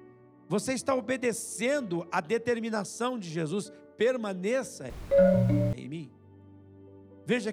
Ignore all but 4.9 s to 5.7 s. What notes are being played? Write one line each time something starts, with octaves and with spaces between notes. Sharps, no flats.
C#5
F#3 D5
A#2
D4 D5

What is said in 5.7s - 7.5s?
em mim. Veja